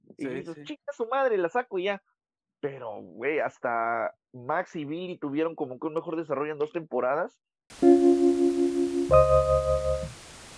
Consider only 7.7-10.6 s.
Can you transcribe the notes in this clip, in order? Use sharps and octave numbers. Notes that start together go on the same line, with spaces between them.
C#4 F4
C#2 C5 D#5 D#6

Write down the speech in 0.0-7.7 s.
Y dices, chica su madre, la saco y ya. Pero, güey, hasta Max y Billy tuvieron como que un mejor desarrollo en dos temporadas.